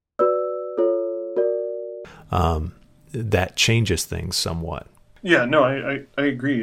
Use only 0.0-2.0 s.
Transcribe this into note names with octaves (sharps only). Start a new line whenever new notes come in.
F#4 B4 D5 E6
F4 A4 C#5
F#4 A#4 D5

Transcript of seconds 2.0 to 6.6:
um, that changes things somewhat Yeah, no, I, I, I agree.